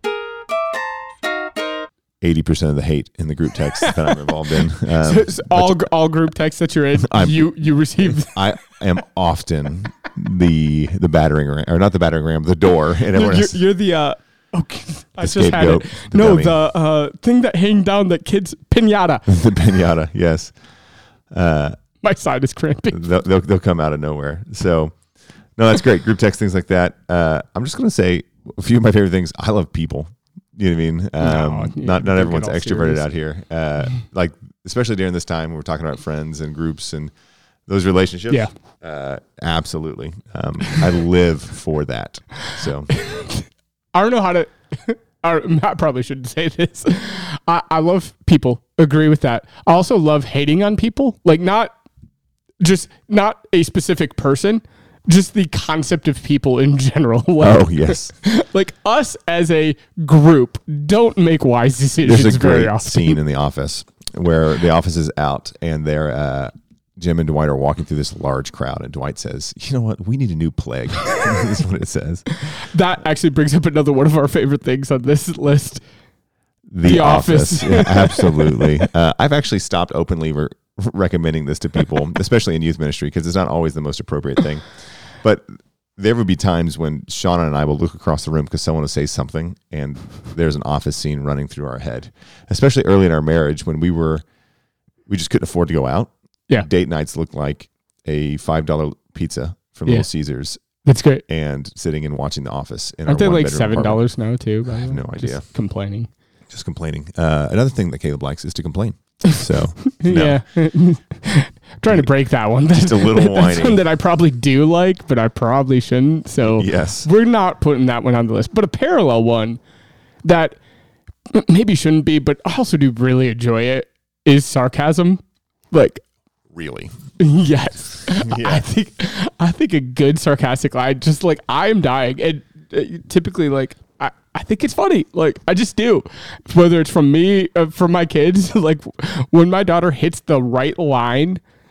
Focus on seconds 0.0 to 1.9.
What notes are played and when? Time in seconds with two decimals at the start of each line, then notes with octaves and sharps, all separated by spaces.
0.04 G#4 A#4
0.49 E5 D6
0.73 C5 A5 A#5
1.23 D#4 F#4 F5
1.56 D#4 A#4 C5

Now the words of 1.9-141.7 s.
eighty percent of the hate in the group text that I'm involved in. Um, all gr- all group texts that you're in, I'm- you you receive. I am often the the battering ram, or not the battering ram, the door, and You're, everyone you're, has, you're the uh, okay. I just had scapegoat, it. the No, dummy. the uh, thing that hang down that kids pinata. the pinata. Yes, My side is cramping. they'll, they'll they'll come out of nowhere. So no, that's great. Group text things like that. Uh, I'm just gonna say a few of my favorite things. I love people. You know what I mean? Um, No, not not everyone's extroverted serious. out here. Uh, like especially during this time, when we're talking about friends and groups and those relationships. Yeah. uh, absolutely. Um, I live for that. So I don't know how to. I probably shouldn't say this. I, I love people. Agree with that. I also love hating on people. Like not just not a specific person, just the concept of people in general. Like, oh yes. like us as a group don't make wise decisions There's a very great often. scene in The Office where the office is out and they're uh, Jim and Dwight are walking through this large crowd, and Dwight says, "You know what? We need a new plague." is what it says. That actually brings up another one of our favorite things on this list. The, The Office, Office. Yeah, absolutely. Uh, I've actually stopped openly re- recommending this to people, especially in youth ministry, because it's not always the most appropriate thing. But there would be times when Shauna and I will look across the room because someone will say something, and there's an office scene running through our head. Especially early in our marriage, when we were, we just couldn't afford to go out. Yeah. date nights look like a five dollar pizza from Yeah. Little Caesars That's great. and sitting and watching The Office. In Aren't they like seven dollars now too? I have no idea. complaining. Just complaining. Uh, another thing that Caleb likes is to complain. So. Yeah. Trying to break that one. Just a little That's whiny. one that I probably do like, but I probably shouldn't. So Yes. we're not putting that one on the list. But a parallel one that maybe shouldn't be, but I also do really enjoy it is sarcasm. Like, really, yes, Yeah. I think I think a good sarcastic line, just like I am dying, and uh, typically like. I, I think it's funny. Like I just do, whether it's from me, uh, from my kids. Like when my daughter hits the right line,